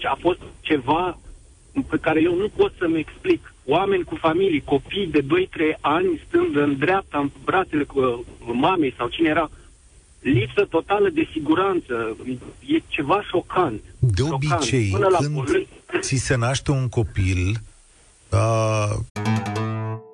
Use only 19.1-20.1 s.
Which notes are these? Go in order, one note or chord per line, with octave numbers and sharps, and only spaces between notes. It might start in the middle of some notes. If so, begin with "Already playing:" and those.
G#2
A2
G2
G#2
A2